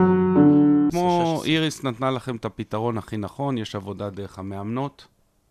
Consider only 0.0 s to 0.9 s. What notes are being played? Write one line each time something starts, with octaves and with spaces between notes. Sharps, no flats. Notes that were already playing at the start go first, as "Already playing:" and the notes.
Already playing: F#3
D3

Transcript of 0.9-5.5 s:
כמו איריס נתנה לכם את הפתרון הכי נכון, יש עבודה דרך המאמנות,